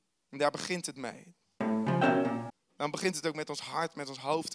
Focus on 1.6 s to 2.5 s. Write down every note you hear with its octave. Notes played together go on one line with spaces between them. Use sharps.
A2
C#3 F3
B2 G#3 C#4 A#4 E5 G5
A#2